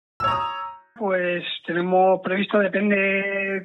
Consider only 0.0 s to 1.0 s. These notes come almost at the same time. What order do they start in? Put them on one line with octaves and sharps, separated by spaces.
E6 C#5 A#5 D#6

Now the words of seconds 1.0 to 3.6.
pues tenemos previsto, depende